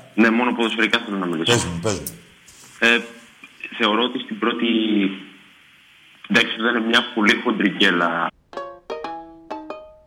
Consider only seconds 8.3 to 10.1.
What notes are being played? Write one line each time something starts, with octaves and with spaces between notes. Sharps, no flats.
F3 C#5
A#4 D#5
E3 G#5
D#4 A5
D#5